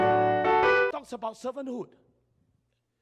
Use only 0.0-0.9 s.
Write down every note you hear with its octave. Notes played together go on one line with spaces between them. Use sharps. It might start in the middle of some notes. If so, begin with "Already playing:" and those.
Already playing: A2 F#3 D4 F#4
F#4 A4
G4 B4